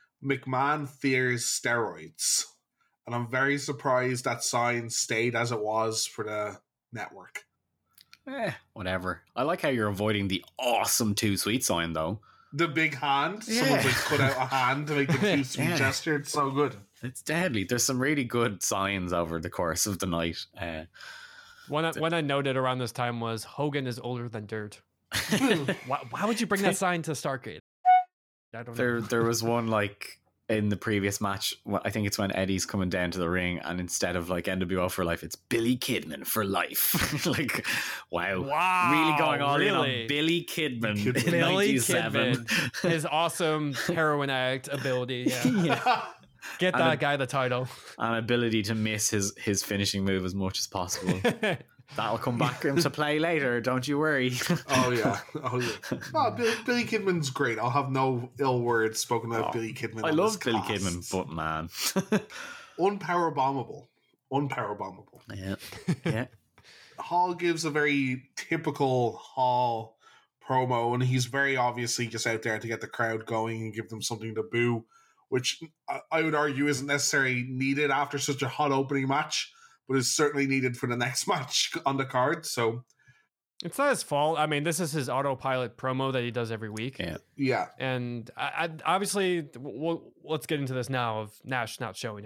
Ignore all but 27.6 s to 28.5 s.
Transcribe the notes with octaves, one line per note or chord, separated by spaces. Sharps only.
F#5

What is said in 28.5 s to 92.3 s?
I don't know. there, there was one like in the previous match. I think it's when Eddie's coming down to the ring, and instead of like NWO for life, it's Billy Kidman for life. like, wow, Wow, really going all in on Billy Kidman. Kidman. in Billy 97. Kidman, his awesome heroin addict ability. Yeah. Yeah. Get that a- guy the title. and ability to miss his his finishing move as much as possible. That'll come back into play later. Don't you worry. Oh, yeah. Oh, yeah. Oh, Billy, Billy Kidman's great. I'll have no ill words spoken about Oh, Billy Kidman. I love Billy cast. Kidman, but man, Unpower bombable. Unpower bombable. yeah, yeah. Hall gives a very typical Hall promo, and he's very obviously just out there to get the crowd going and give them something to boo, which I- I would argue isn't necessarily needed after such a hot opening match, but is certainly needed for the next match on the card. So, It's not his fault. I mean, this is his autopilot promo that he does every week. Yeah. yeah, And I, I, obviously, we'll, let's get into this now of Nash not showing